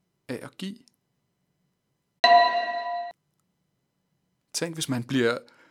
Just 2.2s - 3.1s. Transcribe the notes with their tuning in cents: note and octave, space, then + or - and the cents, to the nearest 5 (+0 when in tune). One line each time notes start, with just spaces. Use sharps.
F5 +0 B5 +0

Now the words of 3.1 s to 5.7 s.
Tænk, hvis man bliver